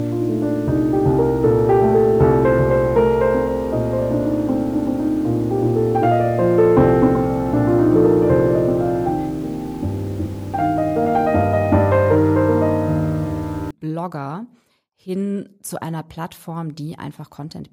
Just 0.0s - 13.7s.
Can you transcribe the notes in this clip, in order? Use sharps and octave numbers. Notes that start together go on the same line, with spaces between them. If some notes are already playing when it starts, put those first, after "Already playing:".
Already playing: A#2 D4
F4
D#4
A3
D4
C2 D#4
G4
C2
A#4
A#2 A4
G4
A3
A4
C2 A4
C5
C2
C5
A3 A#4
C5
C4
C5
A#2 D#5
C5
D5
A#2 D4
D#4
A3 C4
D4
C4
D#4
A#2 F4
G4
A#2
A4
G5
A#2 F5
D#5
D5
F3 C5
A4
C2 C4
C4
C4
A#2 D4
F4
D#4
F3 A4
A#4
D5
C2 C5
D5
D#5
C4
F5
D#3 G5
A#3
G2
G2
G5
D#3 F5
D#5
A#3 F5
F5
G5
D#5
G2 F5
D#5
G2 D5
C5
D#3 A#4
C5
A#3
D#5
D#2
D#2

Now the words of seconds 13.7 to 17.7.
Blogger, hin zu einer Plattform, die einfach Content